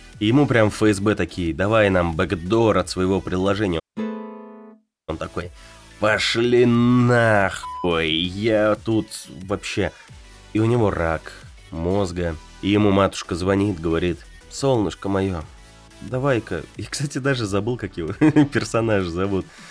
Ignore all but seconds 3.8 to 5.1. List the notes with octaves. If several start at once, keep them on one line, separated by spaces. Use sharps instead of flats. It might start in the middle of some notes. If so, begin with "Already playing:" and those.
A3 B3 G#4 A4 B4 C5